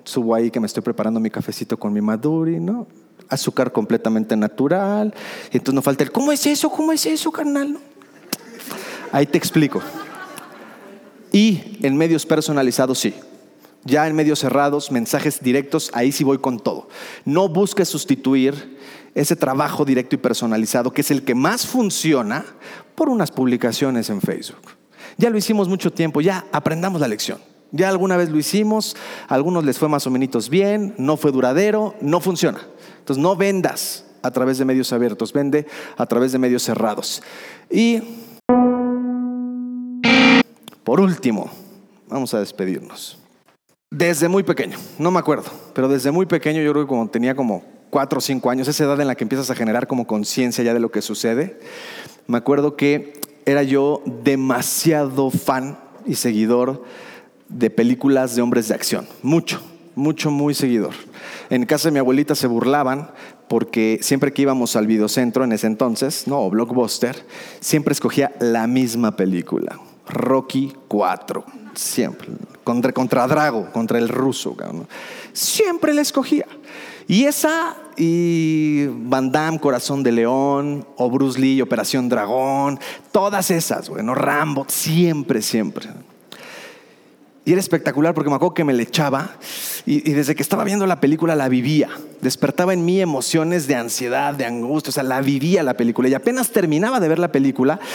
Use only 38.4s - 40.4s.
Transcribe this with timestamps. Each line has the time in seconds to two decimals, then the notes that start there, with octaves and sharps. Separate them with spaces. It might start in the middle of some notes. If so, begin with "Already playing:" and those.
38.49 B3
40.05 A#3 C4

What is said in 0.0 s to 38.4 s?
Subo ahí que me estoy preparando mi cafecito con mi Maduri, ¿no? Azúcar completamente natural. Y entonces no falta el, ¿cómo es eso? ¿Cómo es eso, carnal? Ahí te explico. Y en medios personalizados, sí. Ya en medios cerrados, mensajes directos, ahí sí voy con todo. No busques sustituir ese trabajo directo y personalizado, que es el que más funciona, por unas publicaciones en Facebook. Ya lo hicimos mucho tiempo, ya aprendamos la lección. Ya alguna vez lo hicimos, a algunos les fue más o menos bien, no fue duradero, no funciona. Entonces no vendas a través de medios abiertos, vende a través de medios cerrados. Y